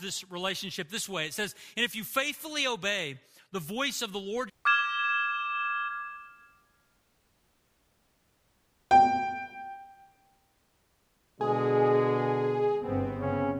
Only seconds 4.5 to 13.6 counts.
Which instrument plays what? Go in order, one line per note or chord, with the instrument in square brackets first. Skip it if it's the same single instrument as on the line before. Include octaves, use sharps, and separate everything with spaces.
[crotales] D6 F6 G#6 E7
[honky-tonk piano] G5
[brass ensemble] B2 D3 G#3 [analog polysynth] G#4
[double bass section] G1 B3 C4
[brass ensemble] C#3 C#4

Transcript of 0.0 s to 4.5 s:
this relationship this way. It says, And if you faithfully obey the voice of the Lord